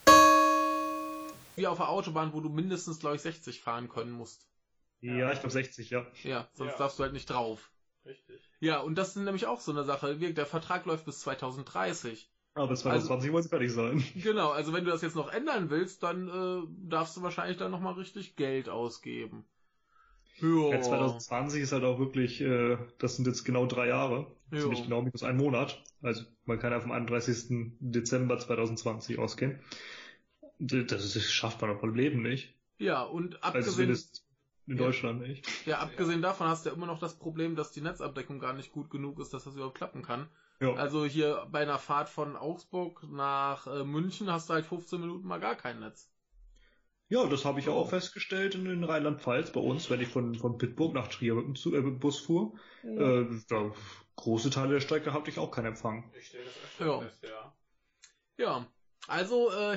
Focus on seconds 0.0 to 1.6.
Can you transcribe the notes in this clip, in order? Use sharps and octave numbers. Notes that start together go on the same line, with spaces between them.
D#4 C#5